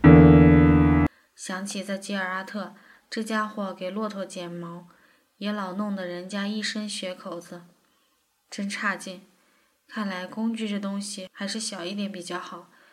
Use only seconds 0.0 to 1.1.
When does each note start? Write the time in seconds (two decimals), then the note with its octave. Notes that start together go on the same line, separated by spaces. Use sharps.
0.04 E2 D3 A#3